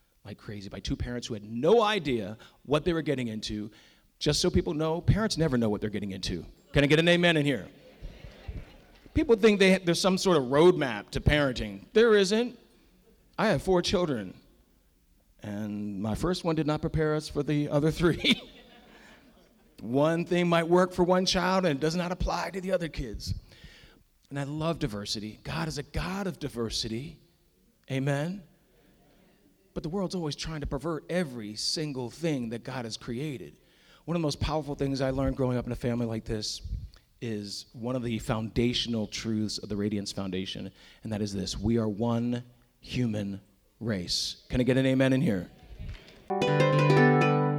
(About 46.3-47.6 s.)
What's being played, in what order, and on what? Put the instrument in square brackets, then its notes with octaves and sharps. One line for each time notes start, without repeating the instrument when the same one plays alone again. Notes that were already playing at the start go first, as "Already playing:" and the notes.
Already playing: [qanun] G3 F#4
B4
D3
C5
D3
B4
G4
B3 A4
G3 B4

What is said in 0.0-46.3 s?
like crazy by two parents who had no idea what they were getting into. Just so people know, parents never know what they're getting into. Can I get an amen in here? People think they, there's some sort of roadmap to parenting. There isn't. I have four children, and my first one did not prepare us for the other three. one thing might work for one child and it does not apply to the other kids. And I love diversity. God is a God of diversity. Amen. But the world's always trying to pervert every single thing that God has created. One of the most powerful things I learned growing up in a family like this is one of the foundational truths of the Radiance Foundation, and that is this we are one human race. Can I get an amen in here?